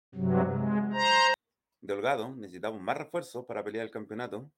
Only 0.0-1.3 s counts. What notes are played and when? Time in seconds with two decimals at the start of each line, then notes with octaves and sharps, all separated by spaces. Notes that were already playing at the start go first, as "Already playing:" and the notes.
0.15 G2 C3 F#3
0.52 G#3
0.93 C5 A#5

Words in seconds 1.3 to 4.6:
de Holgado, necesitamos más refuerzos para pelear el campeonato.